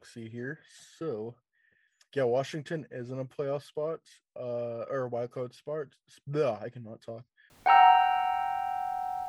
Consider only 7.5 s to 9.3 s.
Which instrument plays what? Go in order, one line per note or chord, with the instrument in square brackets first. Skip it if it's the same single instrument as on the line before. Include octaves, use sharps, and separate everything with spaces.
[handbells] F#5 G5 A#5 E6